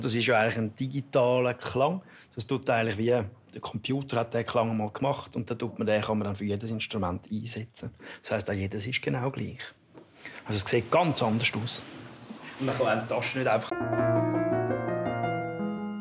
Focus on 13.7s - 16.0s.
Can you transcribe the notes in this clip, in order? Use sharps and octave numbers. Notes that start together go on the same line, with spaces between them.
F4
A#2 E4
F4
A#2 E4
F3 D#4
F3 E4
A#2 F#4
A#2 C5
F3 D#5
A#2 F5
E3 F5
E3
G#3
G#3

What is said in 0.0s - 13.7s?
das ist ja eigentlich ein digitaler Klang. Das tut eigentlich wie der Computer hat den Klang mal gemacht und dann tut man den kann man dann für jedes Instrument einsetzen. Das heißt, jedes ist genau gleich. Also es sieht ganz anders aus. Man kann die Taschen nicht einfach